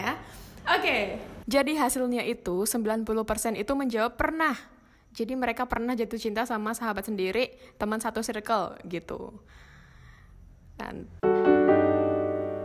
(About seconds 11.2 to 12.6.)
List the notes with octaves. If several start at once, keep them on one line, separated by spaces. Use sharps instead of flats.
G3 F#4 A4
D4 F#4
G2 D#4 G4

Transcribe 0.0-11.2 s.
ya. Oke. Jadi hasilnya itu 90% itu menjawab pernah. Jadi mereka pernah jatuh cinta sama sahabat sendiri, teman satu circle gitu. Dan